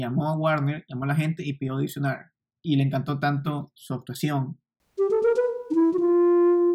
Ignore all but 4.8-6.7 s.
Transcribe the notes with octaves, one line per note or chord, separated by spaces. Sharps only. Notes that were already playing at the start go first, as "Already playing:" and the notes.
G4
A4
A#4
B4
D#4
E4
F#4
F4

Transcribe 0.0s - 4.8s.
llamó a Warner, llamó a la gente y pidió audicionar. Y le encantó tanto su actuación